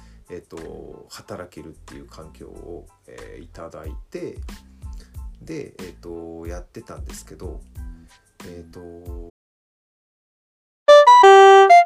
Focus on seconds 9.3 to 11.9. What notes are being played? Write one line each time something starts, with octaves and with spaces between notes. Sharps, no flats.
D5
B5
G4
F5